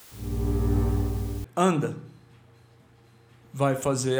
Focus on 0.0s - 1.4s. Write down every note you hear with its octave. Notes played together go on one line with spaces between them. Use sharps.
A#1 G2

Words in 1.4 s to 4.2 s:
anda. Vai fazer